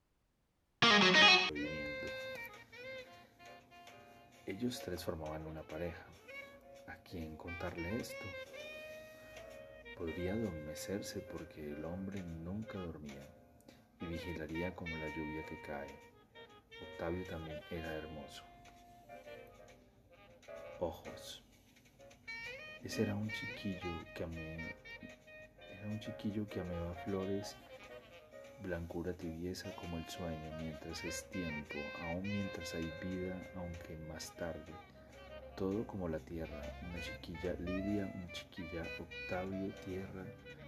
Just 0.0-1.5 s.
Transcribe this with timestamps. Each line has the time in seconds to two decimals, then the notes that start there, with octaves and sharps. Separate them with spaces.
0.83 A#3
0.90 G#3
1.02 F#3
1.15 D#4
1.22 G#4
1.28 F#4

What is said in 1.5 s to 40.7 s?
viniendo. Ellos tres formaban una pareja. ¿A quién contarle esto? Podría adormecerse porque el hombre nunca dormía y vigilaría como la lluvia que cae. Octavio también era hermoso. Ojos. Ese era un chiquillo que amé, era un chiquillo que amaba flores, blancura tibieza como el sueño, mientras es tiempo, aún mientras hay vida, aunque más tarde todo como la tierra, una chiquilla Lidia, una chiquilla Octavio, tierra